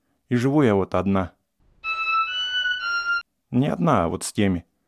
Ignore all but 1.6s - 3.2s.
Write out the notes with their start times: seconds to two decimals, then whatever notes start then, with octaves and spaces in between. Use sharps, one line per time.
1.85 E6
2.29 F#6
2.81 F6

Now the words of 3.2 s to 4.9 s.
Не одна, а вот с теми.